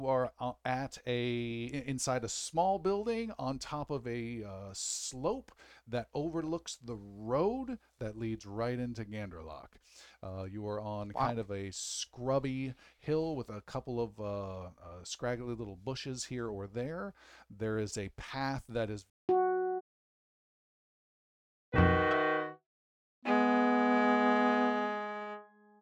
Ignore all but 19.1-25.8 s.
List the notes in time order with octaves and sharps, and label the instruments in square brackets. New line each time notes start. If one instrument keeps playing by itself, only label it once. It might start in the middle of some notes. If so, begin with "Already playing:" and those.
[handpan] F#4
[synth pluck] B1 F2 [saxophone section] D#3 F#4 B4
[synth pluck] E5
[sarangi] G#3 [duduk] B3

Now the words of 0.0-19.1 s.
are uh, at a inside a small building on top of a uh, slope that overlooks the road that leads right into Ganderlock. Uh, you are on kind of a scrubby hill with a couple of uh, uh, scraggly little bushes here or there. There is a path that is